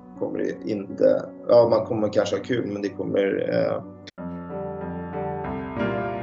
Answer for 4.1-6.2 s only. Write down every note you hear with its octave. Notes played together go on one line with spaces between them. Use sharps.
F2
D3 G3
F2
D3 G3
C2
A#2 G3 A#3 F4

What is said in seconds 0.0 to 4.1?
kommer det inte, ja man kommer kanske ha kul men det kommer, eh,